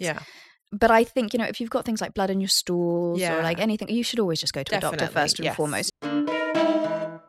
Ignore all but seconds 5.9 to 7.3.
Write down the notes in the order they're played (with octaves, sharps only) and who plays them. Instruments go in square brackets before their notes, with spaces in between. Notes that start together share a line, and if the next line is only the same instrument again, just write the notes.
[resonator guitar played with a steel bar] D3 A#3 D4
[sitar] D#4 A#4 [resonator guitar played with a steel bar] B4
[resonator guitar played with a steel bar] G3 E4 [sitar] G#3 D#4
[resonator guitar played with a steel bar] E3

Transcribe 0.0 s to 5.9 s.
Yeah. But I think, you know, if you've got things like blood in your stools Yeah. or like anything, you should always just go to a doctor first and Yes, foremost.